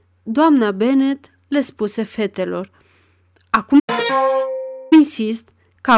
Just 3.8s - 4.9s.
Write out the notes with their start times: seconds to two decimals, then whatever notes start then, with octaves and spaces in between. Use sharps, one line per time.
3.89 A3
3.99 A#4
4.09 C4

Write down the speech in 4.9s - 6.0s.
insist ca